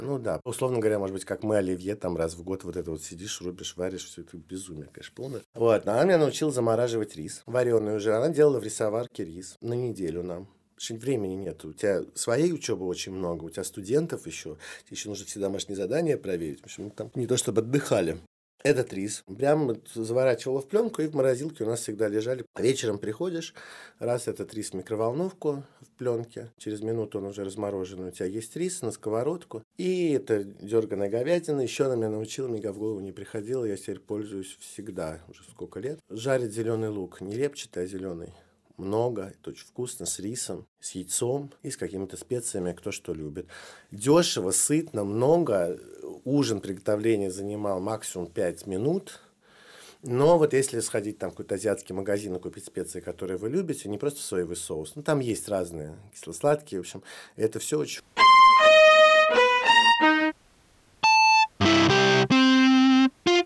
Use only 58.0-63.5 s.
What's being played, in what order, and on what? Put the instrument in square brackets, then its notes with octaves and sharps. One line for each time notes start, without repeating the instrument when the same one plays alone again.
[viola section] C6
D#5
B4
A#5
D#4
[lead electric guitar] A5
G2 E4
C2 G4
C4
F4